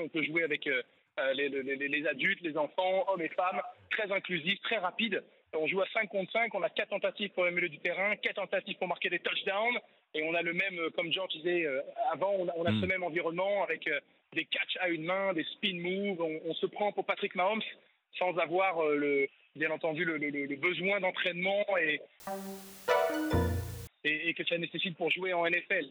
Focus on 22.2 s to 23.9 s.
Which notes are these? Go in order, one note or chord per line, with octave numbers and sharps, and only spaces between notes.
G3
A#4 B4 D5 E5 F#5
D#4 F#6
A#1 F2 A#2 A#4 B4 A6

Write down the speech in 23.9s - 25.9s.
et, que ça nécessite pour jouer en NFL.